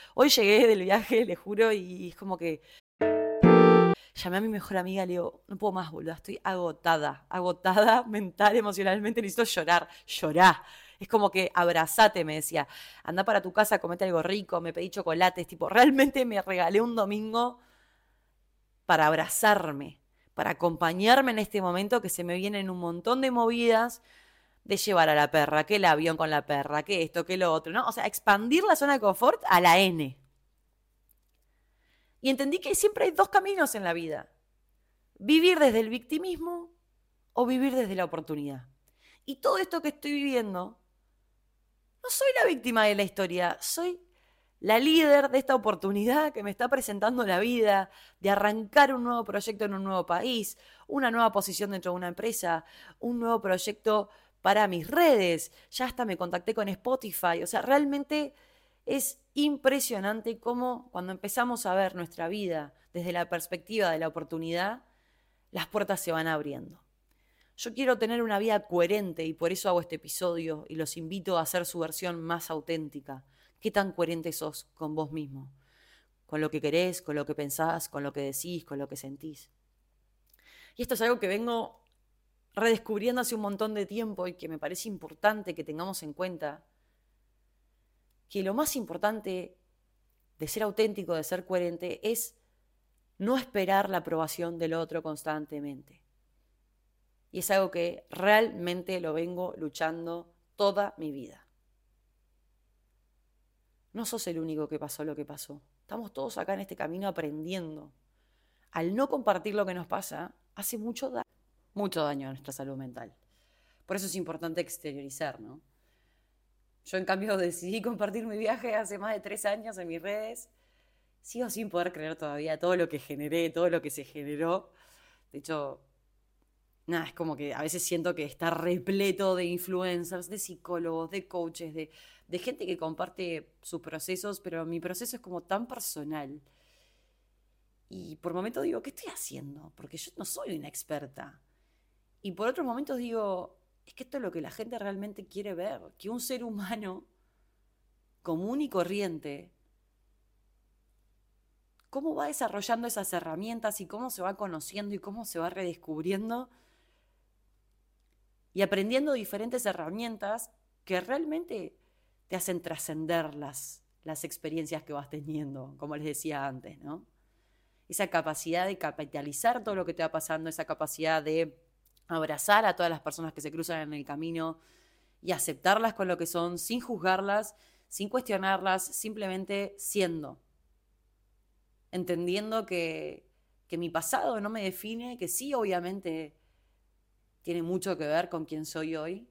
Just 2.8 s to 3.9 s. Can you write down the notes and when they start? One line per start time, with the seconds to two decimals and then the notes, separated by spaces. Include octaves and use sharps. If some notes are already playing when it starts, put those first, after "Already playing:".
3.01 D#4 A4 E5
3.43 F3 A#3 B3 D4 G4 A4 A#4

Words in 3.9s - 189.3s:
llamé a mi mejor amiga, le digo, no puedo más, boludo, estoy agotada, agotada mental, emocionalmente, necesito llorar, llorá. Es como que abrazate, me decía, anda para tu casa, comete algo rico, me pedí chocolates, tipo, realmente me regalé un domingo para abrazarme para acompañarme en este momento que se me vienen un montón de movidas de llevar a la perra, que el avión con la perra, que esto, que lo otro, ¿no? O sea, expandir la zona de confort a la N. Y entendí que siempre hay dos caminos en la vida. Vivir desde el victimismo o vivir desde la oportunidad. Y todo esto que estoy viviendo, no soy la víctima de la historia, soy la líder de esta oportunidad que me está presentando la vida de arrancar un nuevo proyecto en un nuevo país, una nueva posición dentro de una empresa, un nuevo proyecto para mis redes. Ya hasta me contacté con Spotify. O sea, realmente es impresionante cómo cuando empezamos a ver nuestra vida desde la perspectiva de la oportunidad, las puertas se van abriendo. Yo quiero tener una vida coherente y por eso hago este episodio y los invito a hacer su versión más auténtica. ¿Qué tan coherente sos con vos mismo? Con lo que querés, con lo que pensás, con lo que decís, con lo que sentís. Y esto es algo que vengo redescubriendo hace un montón de tiempo y que me parece importante que tengamos en cuenta. Que lo más importante de ser auténtico, de ser coherente, es no esperar la aprobación del otro constantemente. Y es algo que realmente lo vengo luchando toda mi vida. No sos el único que pasó lo que pasó. Estamos todos acá en este camino aprendiendo. Al no compartir lo que nos pasa, hace mucho, mucho daño a nuestra salud mental. Por eso es importante exteriorizar, ¿no? Yo en cambio decidí compartir mi viaje hace más de tres años en mis redes. Sigo sin poder creer todavía todo lo que generé, todo lo que se generó. De hecho, nada, es como que a veces siento que está repleto de influencers, de psicólogos, de coaches, de, gente que comparte sus procesos, pero mi proceso es como tan personal. Y por momentos digo, ¿qué estoy haciendo? Porque yo no soy una experta. Y por otros momentos digo, es que esto es lo que la gente realmente quiere ver, que un ser humano común y corriente, cómo va desarrollando esas herramientas y cómo se va conociendo y cómo se va redescubriendo y aprendiendo diferentes herramientas que realmente te hacen trascender las, las experiencias que vas teniendo, como les decía antes, ¿no? Esa capacidad de capitalizar todo lo que te va pasando, esa capacidad de abrazar a todas las personas que se cruzan en el camino y aceptarlas con lo que son, sin juzgarlas, sin cuestionarlas, simplemente siendo. Entendiendo que, que mi pasado no me define, que sí, obviamente tiene mucho que ver con quién soy hoy,